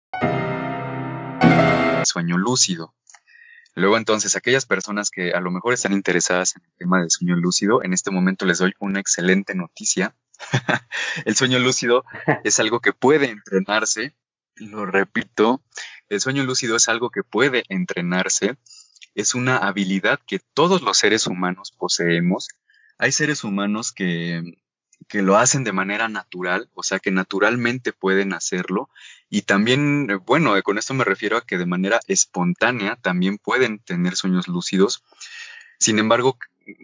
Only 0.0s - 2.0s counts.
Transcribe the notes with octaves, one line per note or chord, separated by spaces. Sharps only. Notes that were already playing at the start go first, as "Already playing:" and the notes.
F#5
C#2 C3 E3 G3 D#5 F5
E2 C3 E3 A3 C#4 F#5
F5
E5
D#5 F5